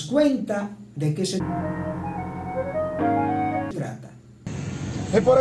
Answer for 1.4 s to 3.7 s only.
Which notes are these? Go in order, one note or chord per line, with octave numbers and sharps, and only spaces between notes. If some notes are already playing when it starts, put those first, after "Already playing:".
Already playing: F#1 F2 C3 D#3
F5
D#5
G#5
F#5
F#5
F#5
C5
C#5
D#5
G#2 D#3 A#3 C#4 F5
G#5
F#5
D#5
C#5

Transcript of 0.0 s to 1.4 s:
cuenta de qué se